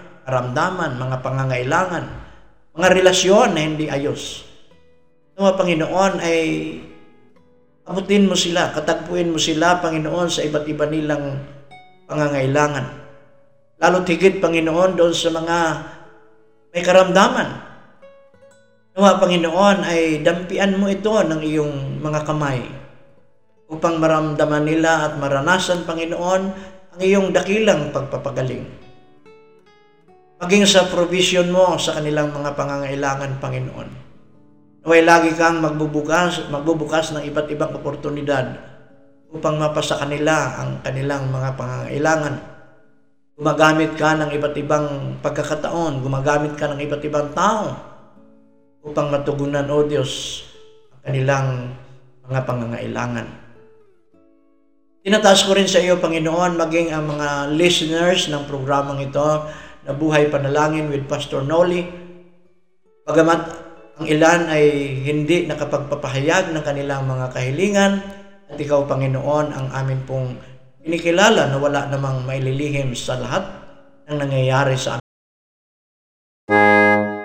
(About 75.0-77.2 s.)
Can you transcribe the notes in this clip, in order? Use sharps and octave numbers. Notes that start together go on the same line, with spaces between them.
G#2 G#4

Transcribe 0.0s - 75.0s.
karamdaman, mga pangangailangan, mga relasyon na hindi ayos. Nawa Panginoon ay abutin mo sila, katagpuin mo sila, Panginoon, sa iba't iba nilang pangangailangan. Lalo tigit, Panginoon, doon sa mga may karamdaman. Nawa, Panginoon, ay dampian mo ito ng iyong mga kamay upang maramdaman nila at maranasan, Panginoon, ang iyong dakilang pagpapagaling maging sa provision mo sa kanilang mga pangangailangan, Panginoon. Naway lagi kang magbubukas, magbubukas ng iba't ibang oportunidad upang mapasa kanila ang kanilang mga pangangailangan. Gumagamit ka ng iba't ibang pagkakataon, gumagamit ka ng iba't ibang tao upang matugunan, O Diyos, ang kanilang mga pangangailangan. Tinataas ko rin sa iyo, Panginoon, maging ang mga listeners ng programang ito na buhay panalangin with Pastor Noli. Bagamat ang ilan ay hindi nakapagpapahayag ng kanilang mga kahilingan at ikaw, Panginoon, ang amin pong inikilala na wala namang maililihim sa lahat ng nangyayari sa